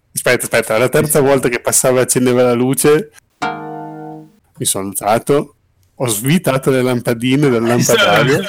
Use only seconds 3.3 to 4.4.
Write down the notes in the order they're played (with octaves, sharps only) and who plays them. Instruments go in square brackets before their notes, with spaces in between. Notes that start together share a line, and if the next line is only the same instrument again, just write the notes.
[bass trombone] D#3 [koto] G#3 A#3 A#4 [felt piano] F5 F#5 A5